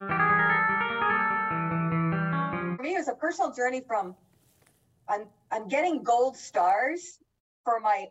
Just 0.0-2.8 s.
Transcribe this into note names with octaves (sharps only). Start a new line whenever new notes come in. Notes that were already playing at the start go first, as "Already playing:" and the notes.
Already playing: G3
E3 G4
G#4
G3
A#4
G3 A4
G3
A#4
A#3
G#4
G3 A4
G3
E3
E3
E3
G3
C#4
F3